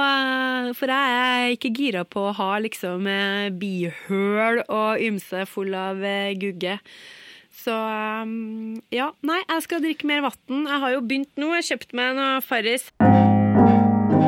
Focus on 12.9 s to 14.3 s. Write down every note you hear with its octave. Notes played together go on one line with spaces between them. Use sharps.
G#2 F3 C4
G#2 G3 A#3
D#3 G3 C4